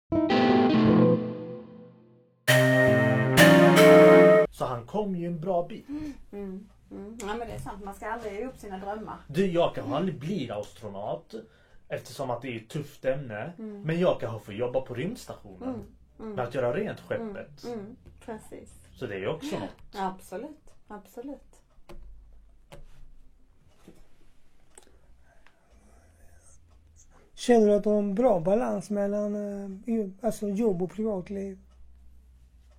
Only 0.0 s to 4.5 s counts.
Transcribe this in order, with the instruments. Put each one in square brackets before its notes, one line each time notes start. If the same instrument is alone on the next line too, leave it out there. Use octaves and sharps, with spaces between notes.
[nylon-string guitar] D#4 E4
[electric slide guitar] A3 B3 G4 [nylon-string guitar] C4
[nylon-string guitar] F#4
[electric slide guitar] A3 D#4
[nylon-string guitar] B2 F3 B4
[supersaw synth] C3 [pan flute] D#5
[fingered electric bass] A2
[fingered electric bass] E3 F#3 [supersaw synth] C#4 D#4 F4 [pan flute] D5
[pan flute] A4 [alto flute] D#5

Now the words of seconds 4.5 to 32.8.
Så han kom ju en bra bit. Mm. Mm. Ja men det är sant, man ska aldrig ge upp sina drömmar. Du, jag kanske aldrig blir astronaut. Eftersom att det är ett tufft ämne. Men jag kanske får jobba på rymdstationen. Mm. Mm. Med att göra rent skeppet. Mm. Precis. Så det är också något. Absolut. Absolut. Känner du att du har en bra balans mellan eh, alltså jobb och privatliv?